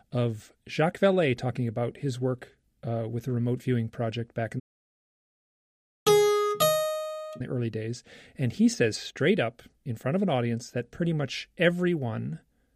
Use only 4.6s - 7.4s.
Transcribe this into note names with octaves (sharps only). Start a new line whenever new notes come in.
G#4
D#5